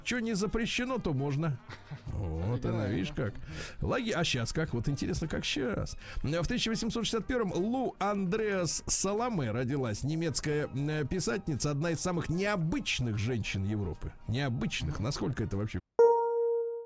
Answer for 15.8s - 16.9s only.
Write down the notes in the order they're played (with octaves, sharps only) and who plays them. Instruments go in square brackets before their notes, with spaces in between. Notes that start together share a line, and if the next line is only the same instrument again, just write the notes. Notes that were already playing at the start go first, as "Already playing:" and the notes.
[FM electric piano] A#4